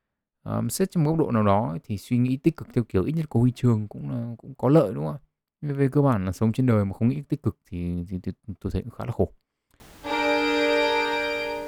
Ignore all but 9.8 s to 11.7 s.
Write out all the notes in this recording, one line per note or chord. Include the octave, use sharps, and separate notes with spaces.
D4 G#4 A#4 A#5 G6 D7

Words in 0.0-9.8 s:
Um, xét trong góc độ nào đó thì suy nghĩ tích cực theo kiểu ít nhất có huy chương cũng là cũng có lợi đúng không ạ? Về cơ bản là sống trên đời mà không nghĩ tích cực thì, thì, thì tôi thấy cũng khá là khổ.